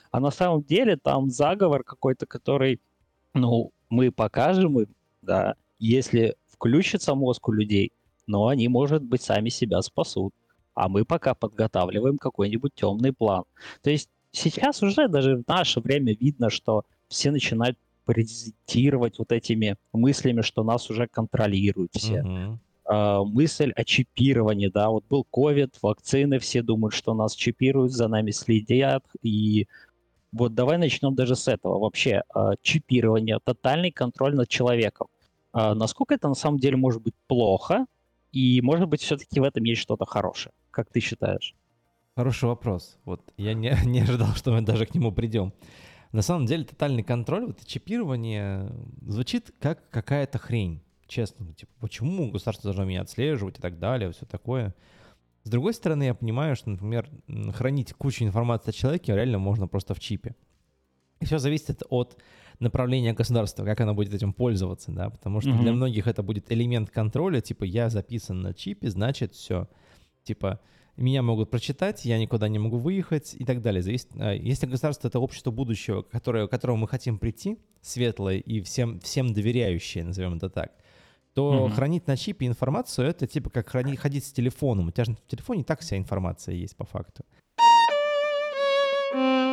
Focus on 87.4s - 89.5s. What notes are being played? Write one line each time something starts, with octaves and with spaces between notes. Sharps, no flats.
A#5
D5
C#5
C4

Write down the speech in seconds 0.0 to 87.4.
А на самом деле там заговор какой-то, который, ну, мы покажем им, да, если включится мозг у людей, но они, может быть, сами себя спасут. А мы пока подготавливаем какой-нибудь темный план. То есть сейчас уже даже в наше время видно, что все начинают презентировать вот этими мыслями, что нас уже контролируют все. Uh-huh. А, мысль о чипировании, да, вот был ковид, вакцины, все думают, что нас чипируют, за нами следят, и вот давай начнем даже с этого. Вообще, э, чипирование, тотальный контроль над человеком. Э, насколько это на самом деле может быть плохо, и может быть все-таки в этом есть что-то хорошее? Как ты считаешь? Хороший вопрос. Вот я не, не ожидал, что мы даже к нему придем. На самом деле тотальный контроль, вот чипирование звучит как какая-то хрень честно, ну, типа, почему государство должно меня отслеживать и так далее, все такое. С другой стороны, я понимаю, что, например, хранить кучу информации о человеке реально можно просто в чипе. И все зависит от направления государства, как оно будет этим пользоваться, да, потому что mm-hmm. для многих это будет элемент контроля, типа я записан на чипе, значит все, типа меня могут прочитать, я никуда не могу выехать и так далее. Зависит, а, если государство— это общество будущего, которое, к которому мы хотим прийти, светлое и всем, всем доверяющее, назовем это так, то mm-hmm. хранить на чипе информацию это типа как хранить, ходить с телефоном. У тебя же в телефоне так вся информация есть по факту.